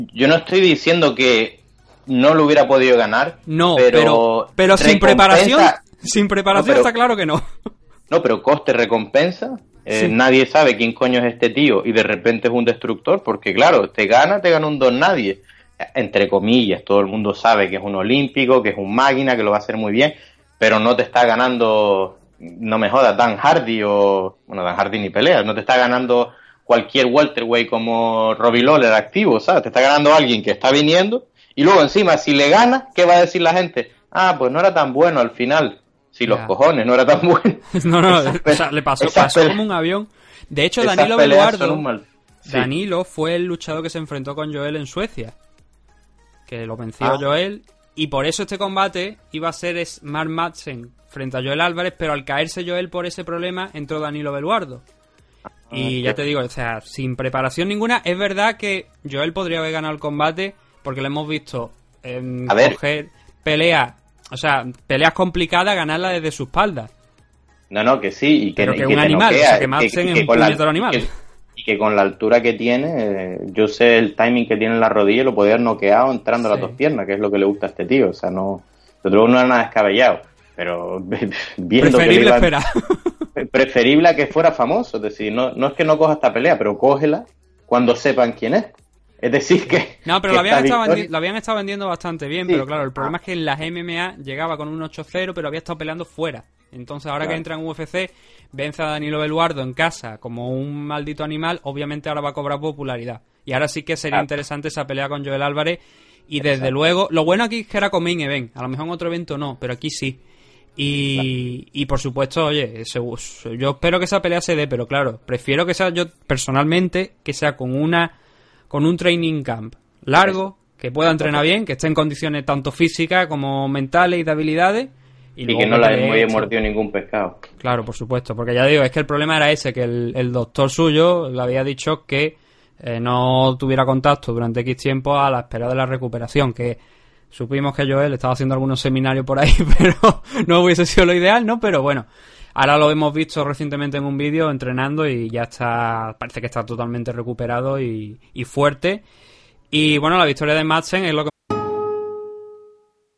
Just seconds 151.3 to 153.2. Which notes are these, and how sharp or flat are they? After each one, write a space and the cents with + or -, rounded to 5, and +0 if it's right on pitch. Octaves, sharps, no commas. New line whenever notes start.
G#4 +20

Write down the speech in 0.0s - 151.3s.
yo no estoy diciendo que no lo hubiera podido ganar. no, pero, pero, pero, sin preparación, sin preparación No, pero- está claro que no. No, pero coste recompensa. eh, Sí. Nadie sabe quién coño es este tío y de repente es un destructor, porque claro, te gana, te gana un don nadie. Entre comillas, todo el mundo sabe que es un olímpico, que es un máquina, que lo va a hacer muy bien, pero no te está ganando, no me jodas, Dan Hardy o, bueno, Dan Hardy ni pelea, no te está ganando cualquier welterweight como Robbie Lawler activo, ¿sabes? Te está ganando alguien que está viniendo y luego encima, si le gana, ¿qué va a decir la gente? Ah, pues no era tan bueno al final. Si los Ya. cojones, no era tan bueno. No, no, Esas o sea, le pasó, como un avión. De hecho, esas Danilo Beluardo, un mal- Sí. Danilo fue el luchador que se enfrentó con Joel en Suecia. Que lo venció Ah. Joel. Y por eso este combate iba a ser es- Mark Madsen frente a Joel Álvarez, pero al caerse Joel por ese problema, entró Danilo Beluardo. Y ya te digo, o sea, sin preparación ninguna, es verdad que Joel podría haber ganado el combate porque lo hemos visto en coger peleas, o sea, peleas complicadas, ganarla desde su espalda. No, no, que sí, y que, Pero y que un animal, noquea, o sea, que Madsen es un con la- puñetero animal. que- y que con la altura que tiene, eh, yo sé el timing que tiene en la rodilla, lo podía haber noqueado entrando a las dos piernas, que es lo que le gusta a este tío. O sea, no, lo no era nada descabellado, pero viendo que le Preferible iban- esperar. preferible a que fuera famoso. Es decir, no, no es que no coja esta pelea, pero cógela cuando sepan quién es. Es decir, que. No, pero que lo habían, esta estado victoria- lo habían estado vendiendo bastante bien, Sí. pero claro, el problema es que en las MMA llegaba con un 8-0, pero había estado peleando fuera. Entonces, ahora que entra en UFC, vence a Danilo Beluardo en casa como un maldito animal, obviamente ahora va a cobrar popularidad. Y ahora sí que sería Claro. interesante esa pelea con Joel Álvarez. Y desde luego, lo bueno aquí es que era con main event. A lo mejor en otro evento no, pero aquí sí. Y, y por supuesto, oye, yo espero que esa pelea se dé, pero claro, prefiero que sea yo personalmente, que sea con una con un training camp largo, que pueda entrenar bien, que esté en condiciones tanto físicas como mentales y de habilidades. Y, Y luego que no la haya mordido ningún pescado. Claro, por supuesto, porque ya digo, es que el problema era ese, que el, el doctor suyo le había dicho que eh, no tuviera contacto durante X tiempo a la espera de la recuperación, que supimos que Joel estaba haciendo algunos seminarios por ahí, pero no hubiese sido lo ideal, ¿no? Pero bueno, ahora lo hemos visto recientemente en un vídeo entrenando y ya está, parece que está totalmente recuperado y, y fuerte. Y bueno, la victoria de Madsen es lo que